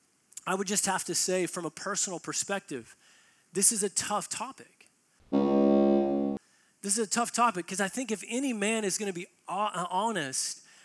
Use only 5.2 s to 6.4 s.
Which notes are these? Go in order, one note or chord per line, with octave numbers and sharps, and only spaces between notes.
C#2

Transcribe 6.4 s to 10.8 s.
This is a tough topic because I think if any man is going to be uh, honest